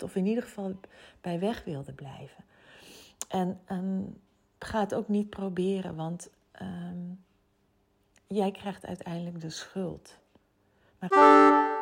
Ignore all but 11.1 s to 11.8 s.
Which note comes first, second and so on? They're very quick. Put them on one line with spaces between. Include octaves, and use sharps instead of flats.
G4 D4 A4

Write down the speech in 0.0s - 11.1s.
of in ieder geval bij weg wilde blijven. En um, ga het ook niet proberen, want um, jij krijgt uiteindelijk de schuld. Maar